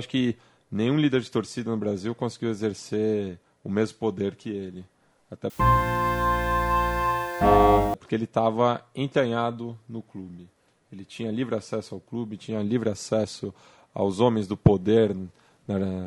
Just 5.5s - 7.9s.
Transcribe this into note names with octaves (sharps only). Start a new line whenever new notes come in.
A#1 F4 C5 A5 C6
G1 G#2 F5